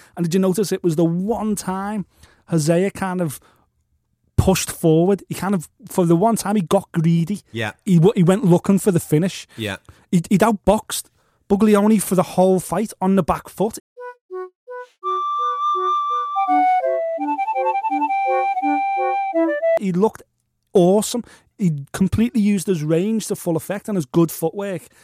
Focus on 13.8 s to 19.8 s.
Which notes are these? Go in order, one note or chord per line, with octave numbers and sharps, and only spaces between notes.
B4
F#4
B4
F#4 D6
B4
F#4
B4
G5
D4 F#5
F#4 C5 E5
D4 G5
A5
G5
A5
F#4 C5 G5
A5
G5
A5
D4 G5
A5
G5
F#4 C5
F#5
D4 G5
F#4 C5
E4 E5
D5
E5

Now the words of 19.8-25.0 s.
He looked awesome. He completely used his range to full effect and his good footwork,